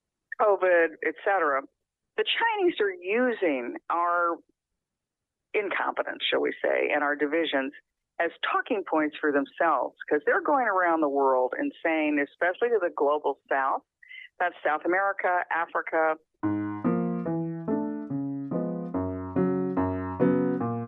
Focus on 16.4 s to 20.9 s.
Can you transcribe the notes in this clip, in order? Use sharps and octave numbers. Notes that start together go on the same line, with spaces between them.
G#2
F3 A#3
E3
A3 D4
C#3
F3 G#3 B3
F#2
C#3 F#3
F#2
C#3 F#3 B3
A#2